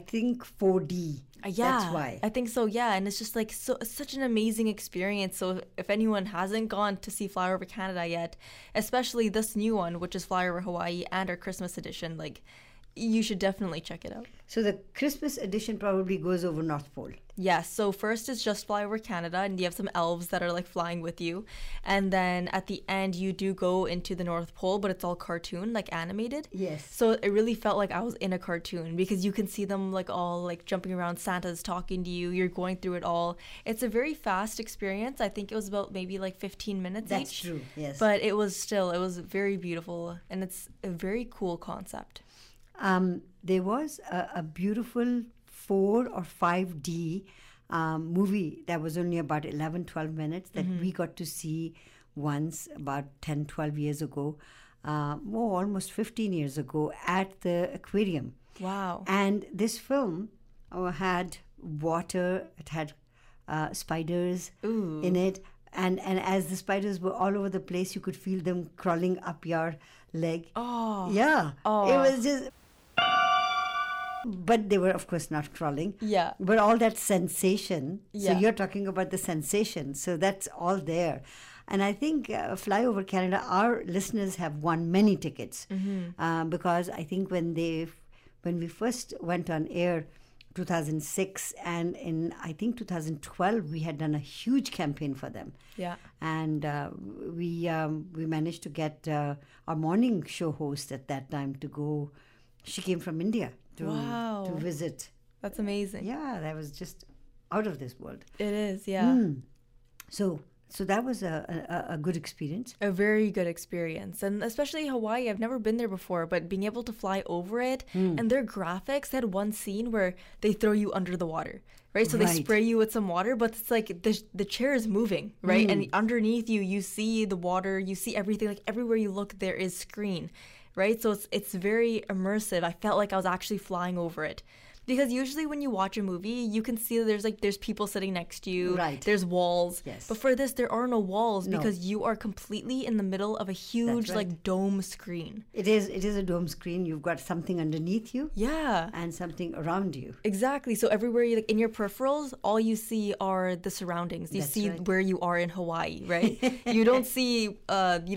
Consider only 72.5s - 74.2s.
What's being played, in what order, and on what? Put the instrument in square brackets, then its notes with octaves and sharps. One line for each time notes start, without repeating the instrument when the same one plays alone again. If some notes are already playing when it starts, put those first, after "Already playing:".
[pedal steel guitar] F5 F#5 [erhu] D6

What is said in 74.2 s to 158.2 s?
but they were, of course, not crawling. Yeah. But all that sensation. yeah. So you're talking about the sensation. So that's all there. And I think uh, Fly Over Canada, our listeners have won many tickets Mm-hmm. uh, because I think when they, when we first went on air 2006 and in I think 2012 we had done a huge campaign for them. Yeah. And uh, we um, we managed to get uh, our morning show host at that time to go. She came from India to Wow. to visit. That's amazing. Yeah, that was just out of this world. It is, yeah. So so that was a, a, a good experience. A very good experience. And especially Hawaii, I've never been there before, but being able to fly over it Hmm. and their graphics, had one scene where they throw you under the water. Right, so they spray you with some water, but it's like the the chair is moving, right, and Hmm. underneath you, you see the water, you see everything. Like everywhere you look, there is screen, right? So it's it's very immersive. I felt like I was actually flying over it, because usually when you watch a movie, you can see that there's like there's people sitting next to you, Right. There's walls, Yes. But for this, there are no walls No. because you are completely in the middle of a huge right. like dome screen. It is it is a dome screen. You've got something underneath you Yeah. and something around you. Exactly. So everywhere you like in your peripherals, all you see are the surroundings. You That's see right. where you are in Hawaii, right? you don't see uh you